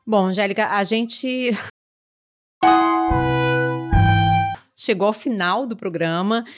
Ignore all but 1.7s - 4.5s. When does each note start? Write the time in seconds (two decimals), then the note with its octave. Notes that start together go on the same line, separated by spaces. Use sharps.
2.63 E4 F#5 G#5 C6 D#6
3.11 C3 B4
3.93 G#2 E3 G5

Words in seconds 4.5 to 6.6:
chegou ao final do programa.